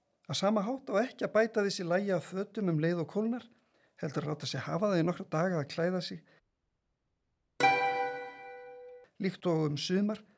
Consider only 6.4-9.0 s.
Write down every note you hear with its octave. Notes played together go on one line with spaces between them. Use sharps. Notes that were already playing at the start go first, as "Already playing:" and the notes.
B4 G5